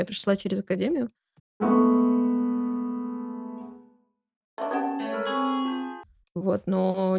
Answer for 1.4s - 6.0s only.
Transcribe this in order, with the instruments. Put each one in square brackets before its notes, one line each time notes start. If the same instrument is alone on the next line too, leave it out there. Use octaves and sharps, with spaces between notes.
[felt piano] G#3 A3 B3 C#6
[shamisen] A3 D4
[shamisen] B3 G4 G5 [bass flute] C#4 [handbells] A5 G#6
[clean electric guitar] A3 [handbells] B4 C#5
[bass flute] G#3 [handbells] A4 A#4 B5
[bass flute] C4 [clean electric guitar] G#4 [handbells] C#6 G#6
[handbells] F4 A5 G6